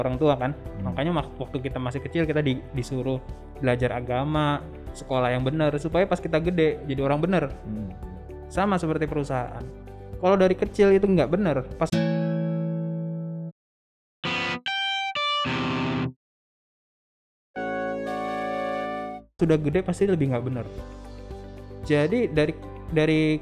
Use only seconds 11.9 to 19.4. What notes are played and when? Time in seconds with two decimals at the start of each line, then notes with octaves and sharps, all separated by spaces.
11.92 E3 A3 E4 C#5
14.25 F3 B3
14.68 G5
15.16 D5
15.46 E2 C3
17.56 A1 C#5 F#5
18.07 D5 F#5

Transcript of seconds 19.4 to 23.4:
sudah gede pasti lebih nggak benar. Jadi dari dari